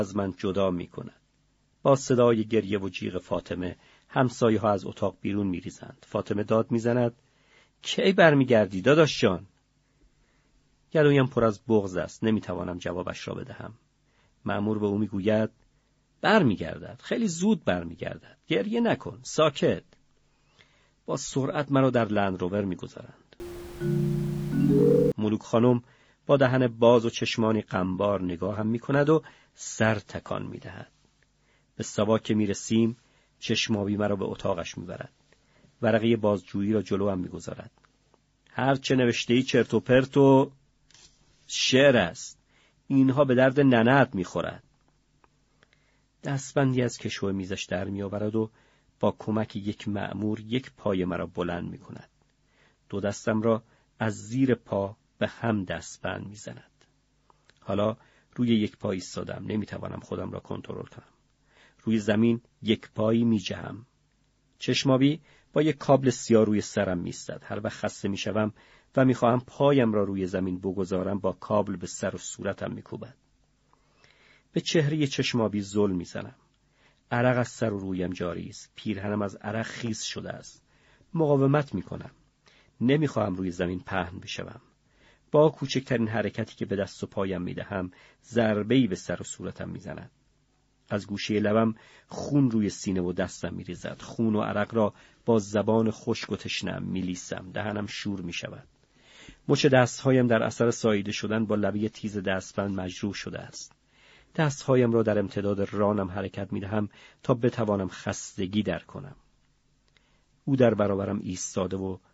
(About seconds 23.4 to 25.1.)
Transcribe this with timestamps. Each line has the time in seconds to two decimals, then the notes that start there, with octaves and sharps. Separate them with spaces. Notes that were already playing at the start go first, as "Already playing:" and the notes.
Already playing: F4
23.81 D3 F3 G#3 F4
24.52 D3 F#3 A#3 C#4
24.60 D4
24.70 G#4
24.78 A#4
24.87 B4